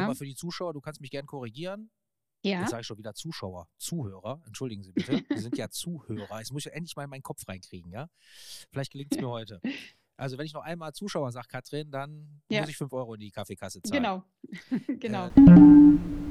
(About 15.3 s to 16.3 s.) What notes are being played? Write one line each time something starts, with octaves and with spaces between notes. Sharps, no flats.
C#4
F3
D4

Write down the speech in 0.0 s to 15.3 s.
Nochmal für die Zuschauer, du kannst mich gern korrigieren. Ja. Jetzt sage ich schon wieder Zuschauer, Zuhörer, entschuldigen Sie bitte. Wir sind ja Zuhörer. Jetzt muss ich endlich mal in meinen Kopf reinkriegen, ja? Vielleicht gelingt es mir heute. Also wenn ich noch einmal Zuschauer sage, Katrin, dann ja. muss ich 5 Euro in die Kaffeekasse zahlen. Genau. genau.